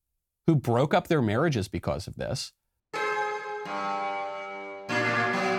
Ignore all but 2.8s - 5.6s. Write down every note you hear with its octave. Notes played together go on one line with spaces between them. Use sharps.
G#4 B4 C5
G2
A2 D4
F#3 B3